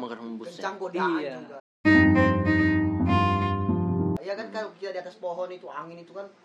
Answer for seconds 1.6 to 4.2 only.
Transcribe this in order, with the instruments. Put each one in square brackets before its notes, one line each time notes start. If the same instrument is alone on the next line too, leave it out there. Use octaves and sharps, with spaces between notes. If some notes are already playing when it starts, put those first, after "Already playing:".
[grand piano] G2 [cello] D#4
[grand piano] F2
G2
[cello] C4
D#4
[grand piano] F2
[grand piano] G2 [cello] F4
[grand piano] F3
C3
D#3